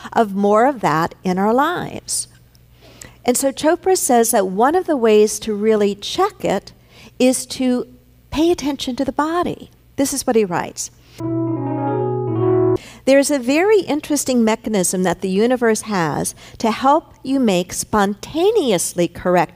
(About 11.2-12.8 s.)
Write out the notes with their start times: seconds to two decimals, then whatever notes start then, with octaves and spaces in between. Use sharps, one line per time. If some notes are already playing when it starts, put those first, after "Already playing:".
Already playing: B2 E4
11.47 B2 D#4
11.57 C#4
11.67 D#4
11.78 C#4
11.87 B2 G#4
12.27 A#2 E4
12.35 F#4
12.43 E4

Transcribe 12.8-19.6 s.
There's a very interesting mechanism that the universe has to help you make spontaneously correct